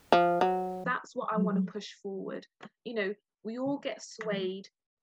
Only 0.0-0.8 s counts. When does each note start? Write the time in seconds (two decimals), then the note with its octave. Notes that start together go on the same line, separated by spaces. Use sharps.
0.12 F3
0.41 F#3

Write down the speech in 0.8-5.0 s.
that's what I want to mm-hmm. push forward. You know, we all get swayed.